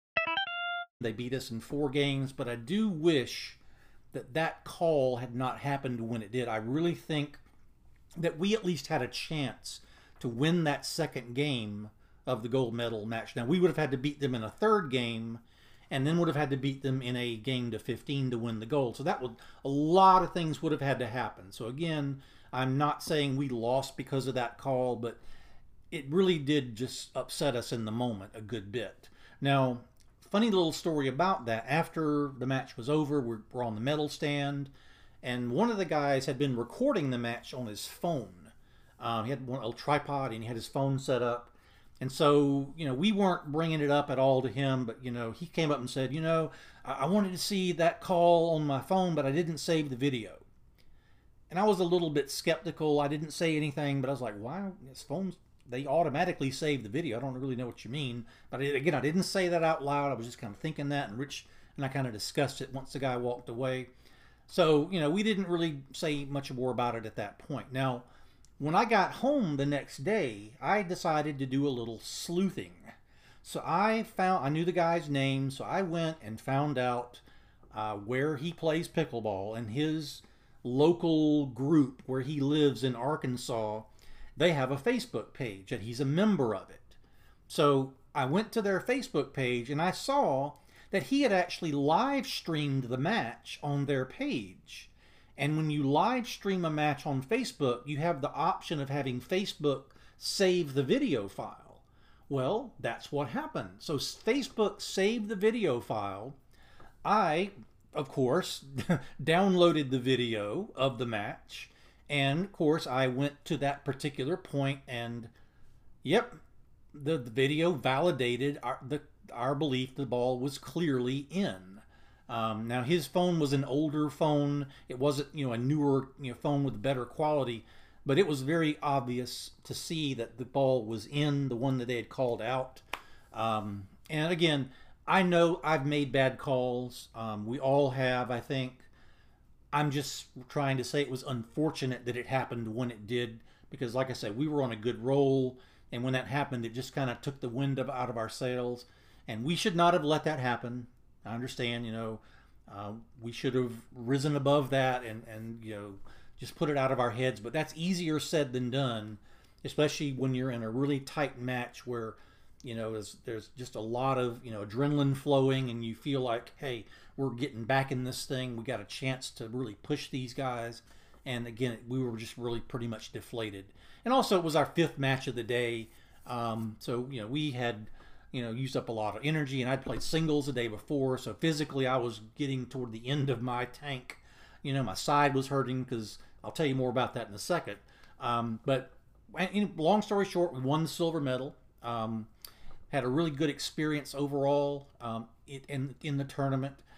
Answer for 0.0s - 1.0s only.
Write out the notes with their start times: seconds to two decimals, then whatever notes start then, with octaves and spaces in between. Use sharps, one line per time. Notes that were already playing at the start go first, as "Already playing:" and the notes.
0.17 E5
0.27 E4
0.37 G5
0.47 F5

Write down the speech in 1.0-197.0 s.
They beat us in four games, but I do wish that that call had not happened when it did. I really think that we at least had a chance to win that second game of the gold medal match. Now, we would have had to beat them in a third game and then would have had to beat them in a game to 15 to win the gold. So that would a lot of things would have had to happen. So again, I'm not saying we lost because of that call, but it really did just upset us in the moment a good bit. Now, funny little story about that. After the match was over, we're, we're on the medal stand, and one of the guys had been recording the match on his phone. Um, he had one a tripod and he had his phone set up. And so, you know, we weren't bringing it up at all to him, but, you know, he came up and said, you know, I, I wanted to see that call on my phone, but I didn't save the video. And I was a little bit skeptical. I didn't say anything, but I was like, why? His phone's they automatically save the video. I don't really know what you mean, but again, I didn't say that out loud. I was just kind of thinking that, and Rich and I kind of discussed it once the guy walked away. So you know, we didn't really say much more about it at that point. Now, when I got home the next day, I decided to do a little sleuthing. So I found I knew the guy's name, so I went and found out uh, where he plays pickleball and his local group where he lives in Arkansas they have a Facebook page and he's a member of it. So I went to their Facebook page and I saw that he had actually live streamed the match on their page. And when you live stream a match on Facebook, you have the option of having Facebook save the video file. Well, that's what happened. So Facebook saved the video file. I, of course, downloaded the video of the match. And of course, I went to that particular point and, yep, the, the video validated our, the, our belief the ball was clearly in. Um, now his phone was an older phone. It wasn't you know a newer you know, phone with better quality, but it was very obvious to see that the ball was in the one that they had called out. Um, and again, I know I've made bad calls. Um, we all have, I think. I'm just trying to say it was unfortunate that it happened when it did because, like I said, we were on a good roll, and when that happened, it just kind of took the wind out of our sails, and we should not have let that happen. I understand, you know, uh, we should have risen above that and, and, you know, just put it out of our heads. But that's easier said than done, especially when you're in a really tight match where, you know, there's, there's just a lot of, you know, adrenaline flowing and you feel like, hey, we're getting back in this thing. We got a chance to really push these guys. And again, we were just really pretty much deflated. And also, it was our fifth match of the day. Um, so, you know, we had you know, used up a lot of energy, and I'd played singles the day before, so physically I was getting toward the end of my tank. You know, my side was hurting because I'll tell you more about that in a second. Um, but long story short, we won the silver medal. Um, had a really good experience overall um, in in the tournament.